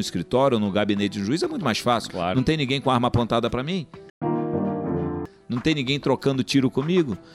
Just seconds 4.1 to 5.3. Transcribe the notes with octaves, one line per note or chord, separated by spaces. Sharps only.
D#3 A#3 F4
G2 D#3 A#3 D4
F2 D3 F3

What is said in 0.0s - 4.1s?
escritório, ou no gabinete de juiz, é muito mais fácil. Claro. Não tem ninguém com arma apontada para mim.